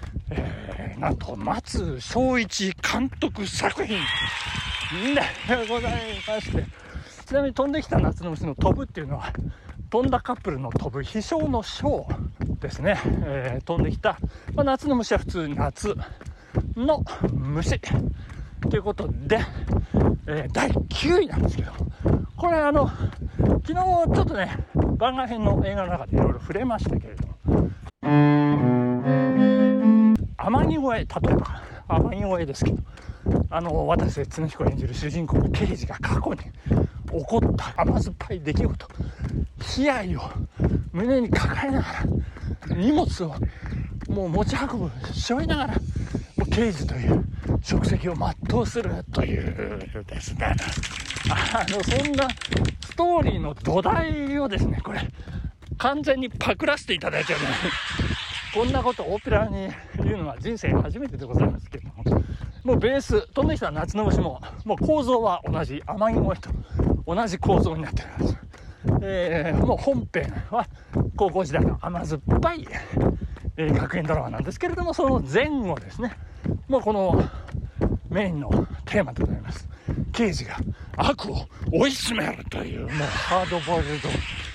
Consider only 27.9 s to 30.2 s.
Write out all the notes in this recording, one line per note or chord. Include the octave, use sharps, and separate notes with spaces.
D3
B2
C#3 C4
G#3 C4
A3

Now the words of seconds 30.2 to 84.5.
天城越え、例えば、天城越えですけど、あの、渡瀬恒彦演じる主人公の刑事が過去に起こった。甘酸っぱい出来事、悲哀を。胸に抱えながら、荷物を。もう持ち運ぶ、背負いながら、もう刑事という。職責を全うするというですね、あの、そんなストーリーの土台をですね、これ、完全にパクらせていただいております。こんなことオペラに言うのは人生初めてでございますけども、もうベース、飛んできた夏の虫も、もう構造は同じ、天城越えと。同じ構造になっております。えー、もう本編は高校時代の甘酸っぱい、えー、学園ドラマなんですけれども、その前後ですね、もうこのメインのテーマでございます。刑事が悪を追い詰めるという、もうハードボイル